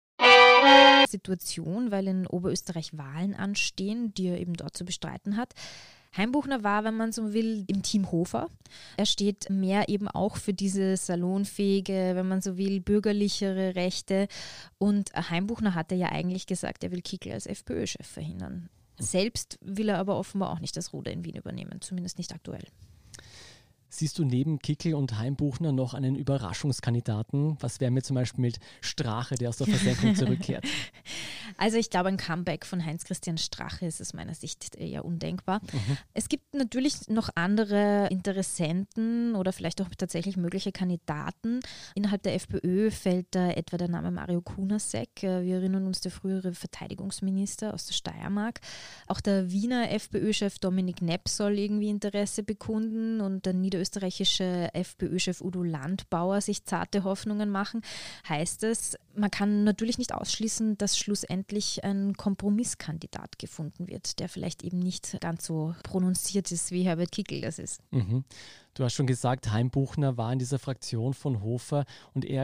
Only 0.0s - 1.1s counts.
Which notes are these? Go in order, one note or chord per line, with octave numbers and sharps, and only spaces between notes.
B3 G5 B5 D6
C#4 C5 G#5 A#5 G6